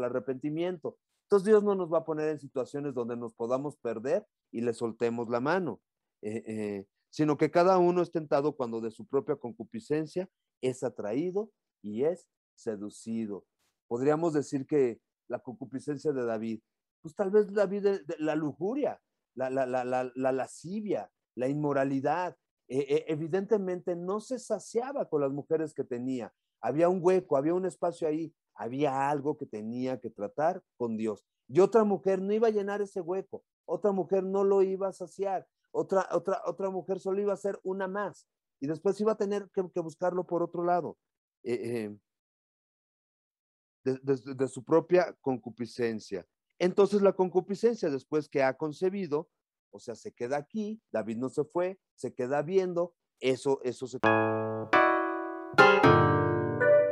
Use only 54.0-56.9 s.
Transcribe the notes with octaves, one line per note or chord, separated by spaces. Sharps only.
A2 G#5
E4 F#4 D5 D#5
G3 G#4 C5 G#5 F6
G2 A#2 D3 D#4
B4 D5